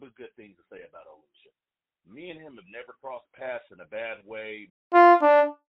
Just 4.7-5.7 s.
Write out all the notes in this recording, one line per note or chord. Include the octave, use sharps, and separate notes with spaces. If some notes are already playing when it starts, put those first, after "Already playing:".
F4
D4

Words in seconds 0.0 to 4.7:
but good things to say about El Lucha. Me and him have never crossed paths in a bad way.